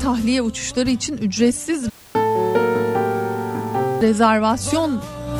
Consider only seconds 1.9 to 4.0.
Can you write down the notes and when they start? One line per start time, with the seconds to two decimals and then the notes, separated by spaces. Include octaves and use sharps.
2.15 A2 A4
2.35 F#3
2.55 A#3 A#4
2.75 A2
2.95 A2 G4
3.15 F#3
3.35 A#3
3.55 A2
3.74 C3 G4